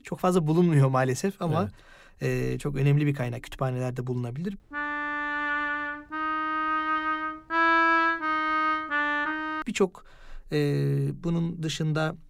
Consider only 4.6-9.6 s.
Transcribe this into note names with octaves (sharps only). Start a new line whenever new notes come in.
D4
D#4
E4
D#4
D4
D#4